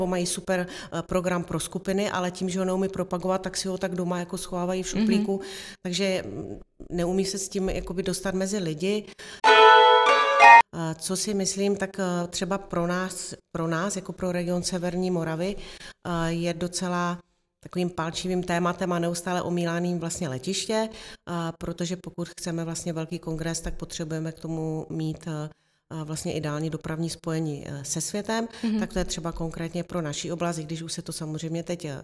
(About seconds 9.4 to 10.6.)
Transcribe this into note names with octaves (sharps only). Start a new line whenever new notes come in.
A4 B4 E5 A5
C#5 D6
F5 G#5 A#5